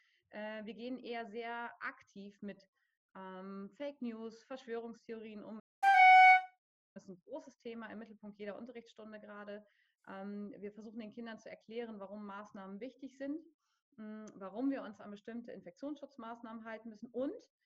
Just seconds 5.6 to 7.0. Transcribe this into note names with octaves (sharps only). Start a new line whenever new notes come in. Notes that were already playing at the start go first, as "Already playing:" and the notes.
G5
F#5